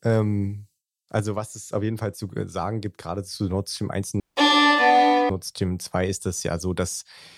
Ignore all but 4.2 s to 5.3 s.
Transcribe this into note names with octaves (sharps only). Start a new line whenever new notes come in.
D4
B3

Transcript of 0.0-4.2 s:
Ähm, also was es auf jeden Fall zu sagen gibt, gerade zu Nord Stream 1 und